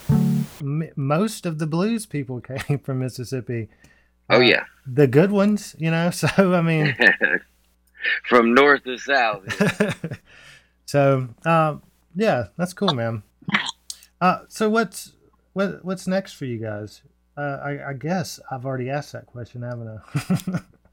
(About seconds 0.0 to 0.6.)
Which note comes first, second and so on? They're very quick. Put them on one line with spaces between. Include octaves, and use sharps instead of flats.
D3 A3 F#3